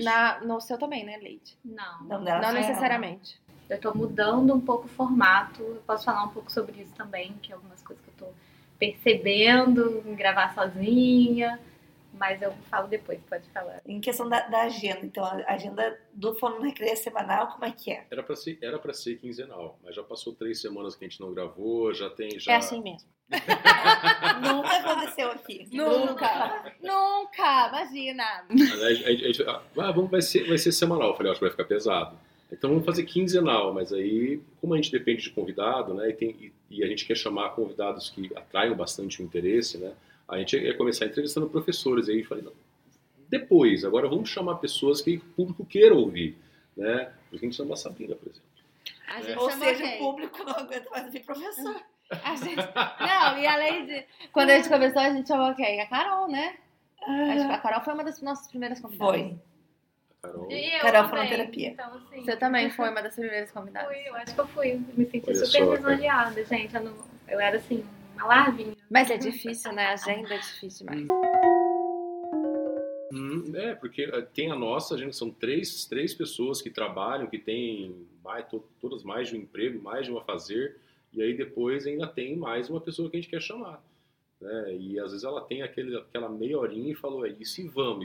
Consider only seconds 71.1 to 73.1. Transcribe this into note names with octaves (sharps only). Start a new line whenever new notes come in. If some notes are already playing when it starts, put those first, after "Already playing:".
Already playing: F#4 F#5
F5
F#5
F4 F5
F5
D#4 D#5
C#5
C#5
C5
C#5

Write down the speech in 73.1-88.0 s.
Uhum, é, porque eh, tem a nossa, a gente são três, três pessoas que trabalham, que têm mais, to- todas mais de um emprego, mais de um a fazer, e aí depois ainda tem mais uma pessoa que a gente quer chamar. Né? E às vezes ela tem aquele, aquela meia horinha e falou, é isso e vamos,